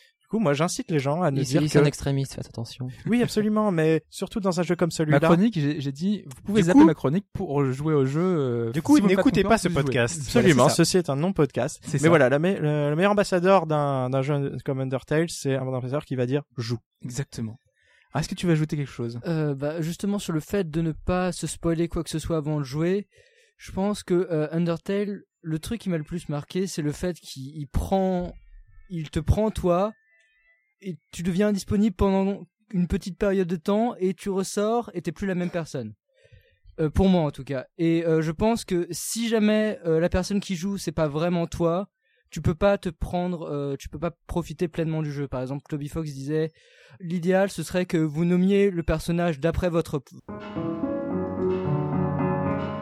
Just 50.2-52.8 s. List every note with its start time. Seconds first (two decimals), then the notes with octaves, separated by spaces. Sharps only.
50.29 G#3
50.56 E3
50.83 C#4
51.11 F#2
51.37 F#3
51.65 D3
51.93 F#2
52.19 F#2
52.46 G#3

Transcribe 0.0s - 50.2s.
Du coup, moi, j'incite les gens à nous Il dire c'est un que extrémiste, faites attention. oui, absolument, mais surtout dans un jeu comme Ma celui-là. chronique, j'ai j'ai dit, vous pouvez Du zapper coup- ma chronique pour jouer au jeu. euh, Du coup, si n'écoutez pas ce podcast. Absolument, Voilà, ceci est un non-podcast. C'est Mais ça. voilà, la me- le, le meilleur ambassadeur d'un d'un jeu comme Undertale, c'est un ambassadeur qui va dire joue. Exactement. Ah, Est-ce que tu vas ajouter quelque chose? Euh, bah, justement sur le fait de ne pas se spoiler quoi que ce soit avant de jouer, je pense que euh, Undertale, le truc qui m'a le plus marqué, c'est le fait qu'il il prend, il te prend toi et tu deviens indisponible pendant une petite période de temps et tu ressors et t'es plus la même personne. Euh, pour moi en tout cas. Et euh, je pense que si jamais euh, la personne qui joue c'est pas vraiment toi, tu peux pas te prendre, euh, tu peux pas profiter pleinement du jeu. Par exemple, Toby Fox disait l'idéal ce serait que vous nommiez le personnage d'après votre